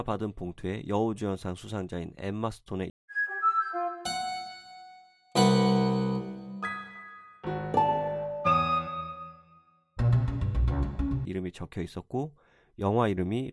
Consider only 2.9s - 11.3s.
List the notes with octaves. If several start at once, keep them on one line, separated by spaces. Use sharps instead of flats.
G#6
G4
E6
G6
F4
F#5
C2 B4 F#5
D#6 G#6 B6
G#1 F#4
D5 A5
E2 C#5 D#6 E7
A#2
C3
C#3
G2
A#1
C#2
G#3
C#4
C3